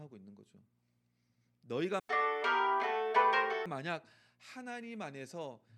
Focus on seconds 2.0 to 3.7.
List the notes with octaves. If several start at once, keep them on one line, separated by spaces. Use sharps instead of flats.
D4 F#4 A4
B3 E4 G4 A#4
A3 D4 F#4 A4
A3 D4 G4 A4 B4
A#4 C5
F#4 A4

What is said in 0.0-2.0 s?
하고 있는 거죠. 너희가